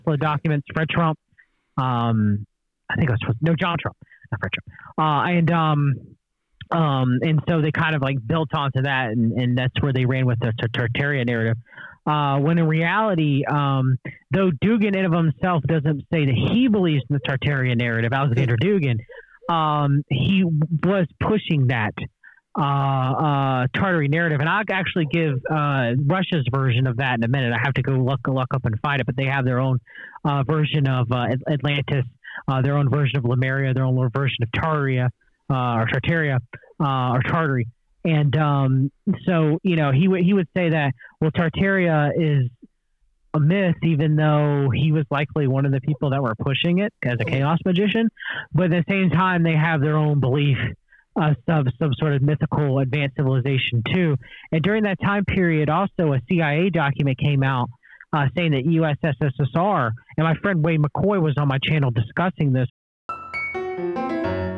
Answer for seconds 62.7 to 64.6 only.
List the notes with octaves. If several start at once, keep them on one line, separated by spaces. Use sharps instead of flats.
E6
C#7
F#4
F3
C4
E4
F#2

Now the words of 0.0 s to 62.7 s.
Tesla documents, Fred Trump. Um, I think it was no John Trump, Fred Trump, and um, um, and so they kind of like built onto that, and, and that's where they ran with the Tartarian narrative. Uh, when in reality, um, though Dugin in of himself doesn't say that he believes in the Tartarian narrative, Alexander Dugin, um, he was pushing that uh, uh, Tartary narrative, and I'll actually give uh, Russia's version of that in a minute. I have to go look look up and find it, but they have their own uh, version of uh, Atlantis, uh, their own version of Lemuria, their own version of Tartaria or Tartaria or Tartary. And um, so, you know, he would he would say that well, Tartaria is a myth, even though he was likely one of the people that were pushing it as a chaos magician. But at the same time, they have their own belief uh, of some sort of mythical advanced civilization too. And during that time period, also a CIA document came out uh, saying that USSR and my friend Wayne McCoy was on my channel discussing this